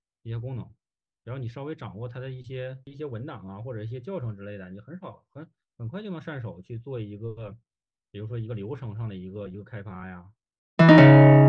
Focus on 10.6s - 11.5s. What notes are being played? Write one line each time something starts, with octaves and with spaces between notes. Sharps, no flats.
E3
D#4
C#3